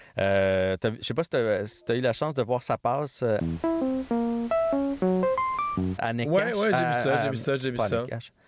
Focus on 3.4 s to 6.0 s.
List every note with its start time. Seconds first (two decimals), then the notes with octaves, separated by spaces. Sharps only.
3.41 E2
3.64 E4
3.82 C4
4.11 A#3
4.51 E5
4.73 C#4
5.02 F#3
5.23 C5
5.38 C6
5.59 D6
5.77 F#2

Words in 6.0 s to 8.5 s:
à Nekash. Oui, oui, j'ai vu ça, j'ai vu ça, j'ai vu ça.